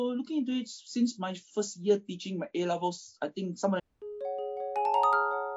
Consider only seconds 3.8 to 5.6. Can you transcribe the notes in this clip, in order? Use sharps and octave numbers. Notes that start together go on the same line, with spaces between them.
G#4
C#5 F#5
G#4
C#5 F#5
G#4 G#5
A5
C#5 F#5 A#5
D#6
G#4 F6
C#5 F#5